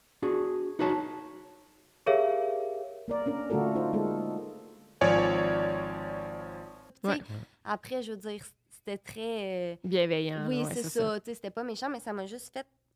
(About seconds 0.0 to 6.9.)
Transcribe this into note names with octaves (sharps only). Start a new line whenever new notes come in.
D4 F#4 G#4
D#4 F#4 B4 C#5 A5
G4 G#4 A#4 C#5 E5 F5
A#3 A#4 D5
C#4 D4 A#4
D3 A3 F4 F#4 A4 A#4
D#4 F4 C5
G#3 A#3 A4
G#1 F3 C#5 D5 G#5